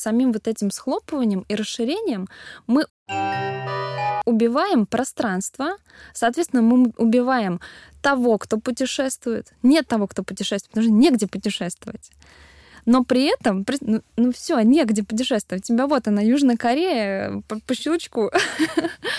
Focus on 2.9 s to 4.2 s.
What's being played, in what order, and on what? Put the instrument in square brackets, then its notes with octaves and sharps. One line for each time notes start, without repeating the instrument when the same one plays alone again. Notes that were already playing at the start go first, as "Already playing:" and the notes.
[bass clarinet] G#2 [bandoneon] G3 G5 [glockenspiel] E7 F7
[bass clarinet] C3 [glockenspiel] A#6
[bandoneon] B4 D5 D#5
[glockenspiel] G#5